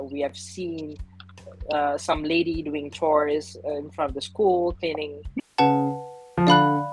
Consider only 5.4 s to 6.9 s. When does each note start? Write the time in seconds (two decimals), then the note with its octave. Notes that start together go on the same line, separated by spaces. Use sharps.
5.58 C#3 B4 F#5 A5
6.38 F3
6.47 D3 D5 F5 B5 F#6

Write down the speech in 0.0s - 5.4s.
We have seen uh, some lady doing chores in front of the school, cleaning